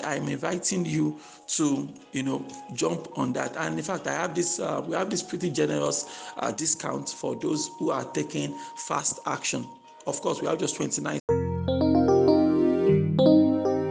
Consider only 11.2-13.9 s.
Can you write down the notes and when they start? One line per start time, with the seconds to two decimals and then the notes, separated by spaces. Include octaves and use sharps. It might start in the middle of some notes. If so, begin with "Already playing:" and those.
11.29 F2 C3 F3 A#4
11.68 C4
11.81 D#4
11.95 F4
12.08 G4
12.28 D#4
12.87 G2 D#3 G3
13.19 C4
13.26 D#4
13.65 G4